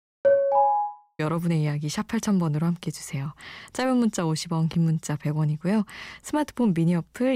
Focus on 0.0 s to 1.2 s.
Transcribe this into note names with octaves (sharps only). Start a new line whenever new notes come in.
C#5
G#5 B5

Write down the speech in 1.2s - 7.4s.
여러분의 이야기 샵 8000번으로 함께 해주세요. 짧은 문자 50원, 긴 문자 100원이고요. 스마트폰 미니 어플,